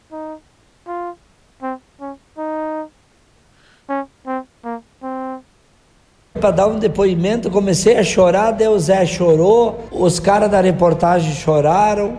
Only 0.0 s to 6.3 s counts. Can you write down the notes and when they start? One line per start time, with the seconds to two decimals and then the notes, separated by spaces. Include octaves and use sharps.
0.12 D#4
0.87 F4
1.63 C4
2.01 C#4
2.38 D#4
3.89 C#4
4.27 C4
4.64 A#3
5.02 C4